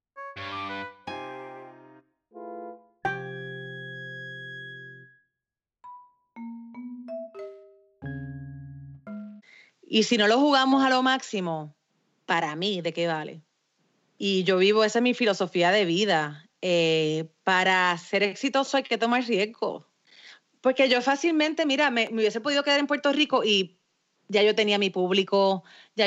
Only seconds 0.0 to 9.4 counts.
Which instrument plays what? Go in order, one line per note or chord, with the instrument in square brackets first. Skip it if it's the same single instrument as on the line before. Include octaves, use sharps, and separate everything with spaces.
[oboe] C#5
[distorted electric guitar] G2 [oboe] C#5
[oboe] D6
B4
[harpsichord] C3 [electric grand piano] D#4 F4 [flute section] G4 C5 G5 [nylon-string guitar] G#5
[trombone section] A3 E4 F4 G#4 B4
[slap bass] C3 F3 [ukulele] G4 [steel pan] G5 [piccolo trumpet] G#6
[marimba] B5
A#3
B3
E5
[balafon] G4 D#5
[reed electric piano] D#2 C#3 G#6 [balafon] C4
[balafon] G#3